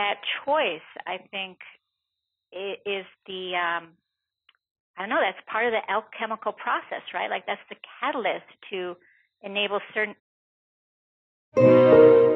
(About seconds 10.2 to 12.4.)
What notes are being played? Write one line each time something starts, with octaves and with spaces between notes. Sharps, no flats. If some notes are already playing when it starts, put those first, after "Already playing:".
B2 D#4 C5
A#4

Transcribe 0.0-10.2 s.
that choice, I think, is the, um, I don't know, that's part of the alchemical process, right? Like that's the catalyst to enables certain